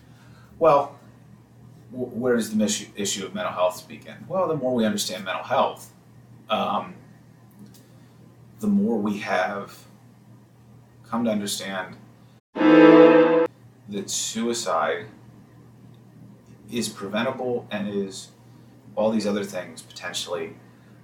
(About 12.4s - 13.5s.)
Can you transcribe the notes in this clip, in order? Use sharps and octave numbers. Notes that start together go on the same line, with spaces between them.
E3 B3 D#4 A4 C5